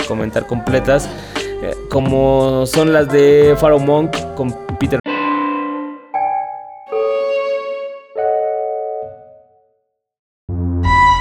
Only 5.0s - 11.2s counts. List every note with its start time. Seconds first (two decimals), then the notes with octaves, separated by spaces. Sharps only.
5.06 D4 B4 C5
6.14 D5 G5 G#5
6.92 A4 C#5
8.16 A4 C#5 D#5 F#5
10.49 F2
10.85 F#1 B5